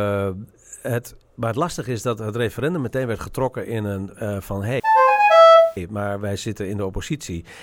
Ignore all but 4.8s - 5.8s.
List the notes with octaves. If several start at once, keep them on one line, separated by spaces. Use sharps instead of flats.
A5
C5
G#5
G#5
E5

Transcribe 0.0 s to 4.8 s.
het, maar het lastige is dat het referendum meteen werd getrokken in een van hé,